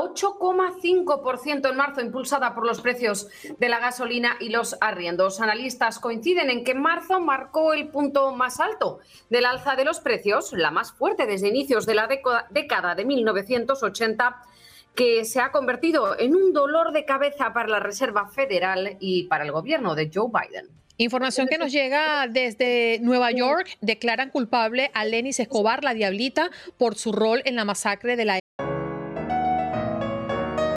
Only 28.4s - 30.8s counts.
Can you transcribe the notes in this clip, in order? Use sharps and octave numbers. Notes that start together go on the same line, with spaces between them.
C#2 C#3 E3 C#5
D#2 D#3 F#3 E5
F#5
F#5
E5
B1 A2 E3 D#5
C#5
D#2 D#3 F#3 C#5
D#5